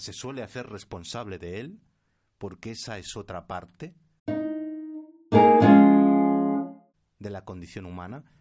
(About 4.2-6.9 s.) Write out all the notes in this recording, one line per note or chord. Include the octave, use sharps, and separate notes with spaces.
D#4
A#3 D#4 G#4 A#4
F3 G#3 C#4 F4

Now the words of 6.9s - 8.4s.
de la condición humana,